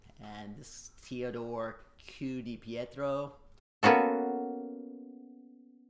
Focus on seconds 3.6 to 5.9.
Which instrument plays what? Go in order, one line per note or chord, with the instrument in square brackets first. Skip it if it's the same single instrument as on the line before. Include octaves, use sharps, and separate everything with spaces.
[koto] A#3 B3 C#4 F#4 A4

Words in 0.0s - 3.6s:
And this Theodore Ku-DiPietro,